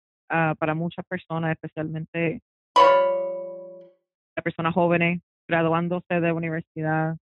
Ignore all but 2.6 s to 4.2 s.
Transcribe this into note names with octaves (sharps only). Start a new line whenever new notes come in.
F3 G3 C#5 B5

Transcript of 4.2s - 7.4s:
las personas jóvenes graduándose de universidad,